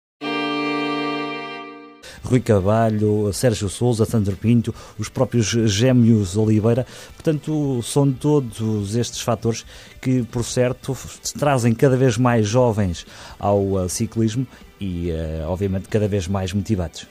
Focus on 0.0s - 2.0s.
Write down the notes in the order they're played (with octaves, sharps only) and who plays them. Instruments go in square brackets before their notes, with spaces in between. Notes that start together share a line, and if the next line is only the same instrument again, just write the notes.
[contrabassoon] D3 [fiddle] A#3 G4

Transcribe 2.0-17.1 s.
Rui Cavalho, Sérgio Souza, Sandro Pinto, os próprios Gêmeos Oliveira. Portanto, são todos estes fatores que, por certo, trazem cada vez mais jovens ao ciclismo e, uh, obviamente, cada vez mais motivados.